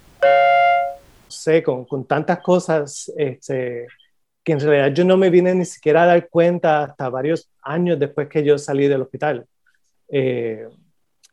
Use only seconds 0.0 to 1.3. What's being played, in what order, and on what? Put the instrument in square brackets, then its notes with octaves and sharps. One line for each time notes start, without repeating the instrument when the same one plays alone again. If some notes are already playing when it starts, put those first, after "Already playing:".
[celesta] C#5 [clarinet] F5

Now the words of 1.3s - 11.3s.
sé, con, con tantas cosas este, que en realidad yo no me vine ni siquiera a dar cuenta hasta varios años después que yo salí del hospital. Eh,